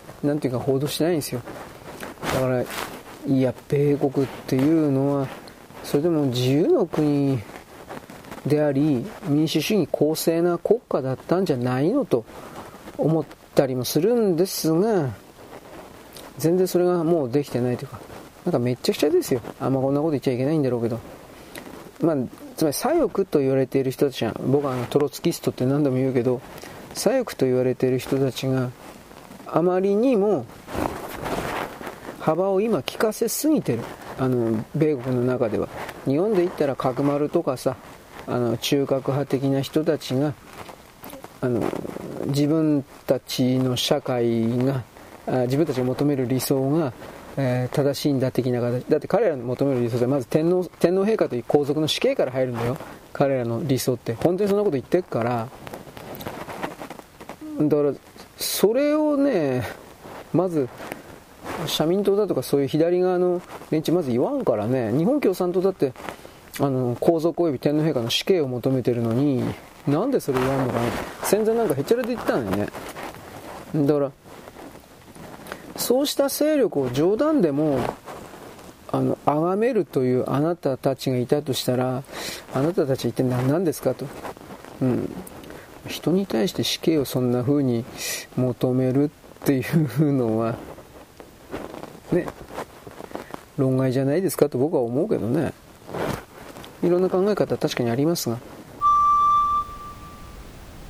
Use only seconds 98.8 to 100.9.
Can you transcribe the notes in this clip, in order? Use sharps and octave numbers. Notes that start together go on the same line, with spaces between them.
D6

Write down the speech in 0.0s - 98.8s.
なんていうか報道しないんですよ。だからいや米国っていうのはそれでも自由の国であり民主主義公正な国家だったんじゃないのと思ったりもするんですが全然それがもうできてないというかなんかめっちゃくちゃですよ。あんまこんなこと言っちゃいけないんだろうけど。まあつまり左翼と言われている人たちは僕はあのトロツキストって何度も言うけど左翼と言われている人たちがあまりにも幅を今利かせすぎてる。あの米国の中では。日本で言ったら角丸とかさあの中核派的な人たちがあの自分たちの社会が自分たちが求める理想が、えー、正しいんだ的な形。だって彼らの求める理想でまず天皇天皇陛下という皇族の死刑から入るんだよ。彼らの理想って。本当にそんなこと言ってるから。だからそれをねまず社民党だとかそういう左側の連中まず言わんからね。日本共産党だってあの皇族及び天皇陛下の死刑を求めてるのになんでそれ言わんのかな戦前なんかへっちゃらで言ったんだよね。だからそうした勢力を冗談でもあの崇めるというあなたたちがいたとしたらあなたたち一体何なんですかと、うん、人に対して死刑をそんな風に求めるっていうのはね。論外じゃないですかと僕は思うけどね。いろんな考え方は確かにありますが。